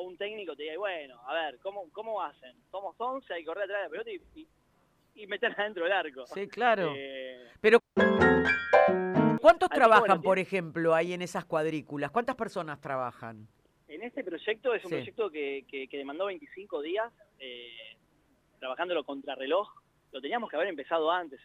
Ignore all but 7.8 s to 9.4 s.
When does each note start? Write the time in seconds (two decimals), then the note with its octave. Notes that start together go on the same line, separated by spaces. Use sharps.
7.97 G3 A3 C5 G#6
8.18 E2 F#3 C4 A4 F6 A#6
8.45 G6 G#6 D7
8.73 C5 D5 E5 F#5 G5
8.88 F#3
9.14 D#3 A3 A#3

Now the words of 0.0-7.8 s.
un técnico te diga, bueno, a ver, ¿cómo, cómo hacen? Somos 11, hay que correr atrás de la pelota y, y, y meterla dentro del arco. Sí, claro. Eh, Pero